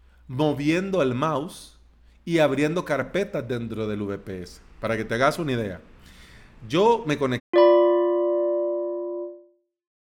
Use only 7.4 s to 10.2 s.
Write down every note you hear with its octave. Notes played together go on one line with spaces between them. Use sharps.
F4 D5 B5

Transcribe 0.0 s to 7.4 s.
moviendo el mouse y abriendo carpetas dentro del VPS, para que te hagas una idea. Yo, me